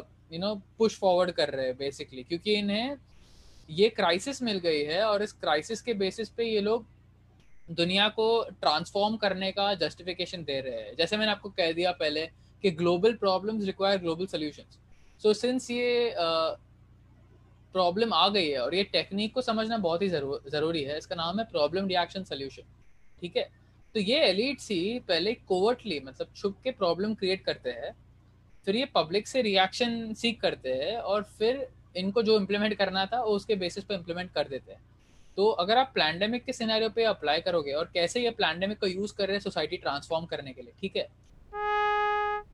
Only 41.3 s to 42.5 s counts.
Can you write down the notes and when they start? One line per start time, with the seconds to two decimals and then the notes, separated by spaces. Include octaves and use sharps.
41.54 G#4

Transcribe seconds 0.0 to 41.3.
यू नो पुश फॉरवर्ड कर रहे हैं बेसिकली क्योंकि इन्हें ये क्राइसिस मिल गई है और इस क्राइसिस के बेसिस पे ये लोग दुनिया को ट्रांसफॉर्म करने का जस्टिफिकेशन दे रहे हैं। जैसे मैंने आपको कह दिया पहले कि global problems require global solutions so since ये प्रॉब्लम uh, आ गई है और ये टेक्निक को समझना बहुत ही ज़रूर, ज़रूरी है इसका नाम है प्रॉब्लम रिएक्शन सोल्यूशन ठीक है? तो ये एलिट सी पहले कोवर्टली मतलब छुप के प्रॉब्लम क्रिएट करते हैं फिर ये पब्लिक से रिएक्शन सीख करते हैं और फिर इनको जो इम्प्लीमेंट करना था वो उसके बेसिस पर इम्प्लीमेंट कर देते हैं। तो अगर आप प्लैंडेमिक के सिनेरियो पे अप्लाई करोगे और कैसे ये प्लैंडेमिक को यूज़ कर रहे हैं सोसाइटी ट्रांसफॉर्म करने के लिए ठीक है?